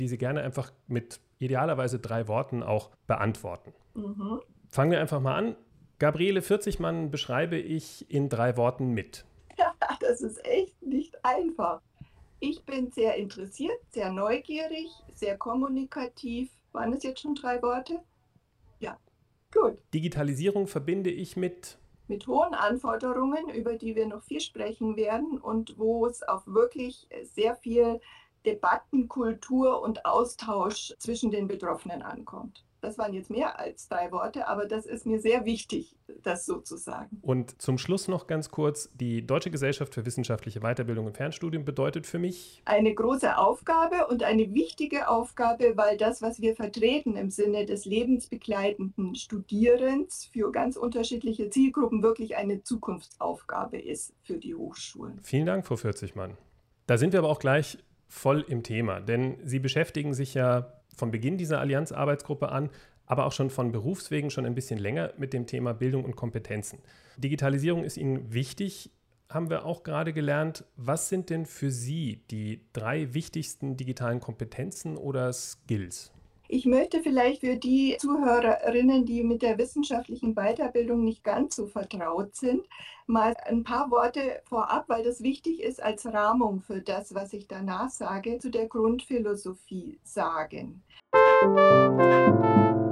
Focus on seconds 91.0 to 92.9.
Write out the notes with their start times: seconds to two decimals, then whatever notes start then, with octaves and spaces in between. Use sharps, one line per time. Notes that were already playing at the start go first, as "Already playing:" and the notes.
91.14 A4 C5
91.42 G3
91.56 D5
91.70 C3
91.98 F4 C5
92.27 A2
92.42 A4
92.56 A2